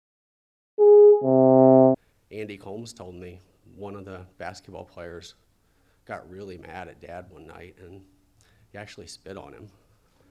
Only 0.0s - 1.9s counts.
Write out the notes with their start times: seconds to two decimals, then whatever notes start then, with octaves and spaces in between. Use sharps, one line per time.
0.79 G#4
1.24 C3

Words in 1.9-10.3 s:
Andy Combs told me one of the basketball players got really mad at dad one night and he actually spit on him.